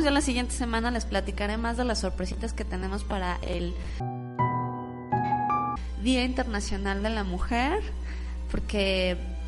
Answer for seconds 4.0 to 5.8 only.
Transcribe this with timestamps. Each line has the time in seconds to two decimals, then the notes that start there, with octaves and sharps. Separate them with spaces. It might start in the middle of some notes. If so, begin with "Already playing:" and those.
Already playing: B2 G5
4.39 B2 B5
5.12 B2 G#5
5.31 G#5
5.50 D6